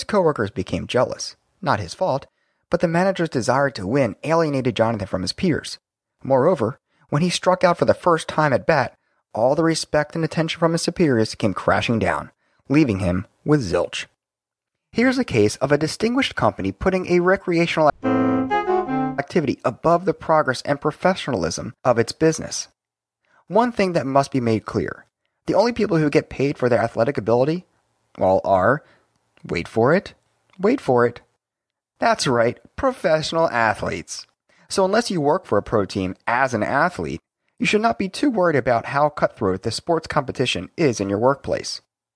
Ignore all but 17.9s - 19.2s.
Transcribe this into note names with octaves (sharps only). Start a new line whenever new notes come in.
F2 A2 B3 C4
F3 G#4
G#3 F4 F#4
D3 C4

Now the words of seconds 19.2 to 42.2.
activity above the progress and professionalism of its business. One thing that must be made clear the only people who get paid for their athletic ability, well, are, wait for it, wait for it. That's right, professional athletes. So, unless you work for a pro team as an athlete, you should not be too worried about how cutthroat the sports competition is in your workplace.